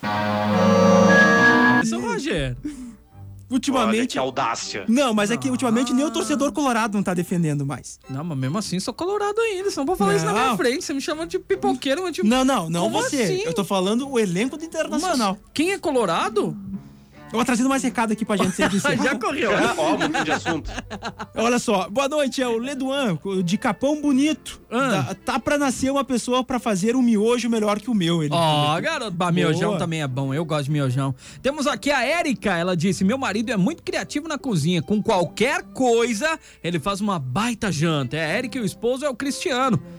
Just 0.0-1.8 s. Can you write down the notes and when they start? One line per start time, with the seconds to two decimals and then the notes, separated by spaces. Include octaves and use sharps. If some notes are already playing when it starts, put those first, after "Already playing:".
0.04 G#2
0.51 F#3 A#3 C5
1.08 D#4 A#4 G#6
1.38 B2 D#4